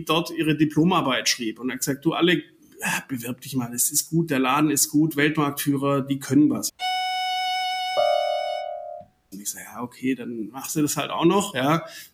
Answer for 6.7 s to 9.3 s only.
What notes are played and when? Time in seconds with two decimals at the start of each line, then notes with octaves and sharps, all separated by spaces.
6.80 F#5
7.97 D5 D#5 F5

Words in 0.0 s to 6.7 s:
dort ihre Diplomarbeit schrieb und hat gesagt, du alle, äh, bewirb dich mal, es ist gut, der Laden ist gut, Weltmarktführer, die können was.